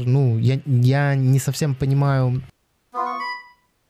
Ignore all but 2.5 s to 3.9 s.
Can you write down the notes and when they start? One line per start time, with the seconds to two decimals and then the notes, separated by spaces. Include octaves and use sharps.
2.93 B3 F4
3.06 C#6
3.19 B5